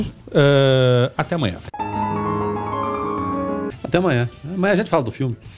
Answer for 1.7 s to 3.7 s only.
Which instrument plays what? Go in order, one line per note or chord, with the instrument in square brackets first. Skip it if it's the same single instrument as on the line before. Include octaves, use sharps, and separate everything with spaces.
[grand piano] G#5
G#2 A5
G#3 A#5
B5
E3
C#6
G#2 C6
G#2 A#5
G#3 G#5
C#6
C#4 C6
D6
G#3
D6
D#3 C#6
F#2 C#6
C#4
G#3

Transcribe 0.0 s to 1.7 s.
Uh, até amanhã.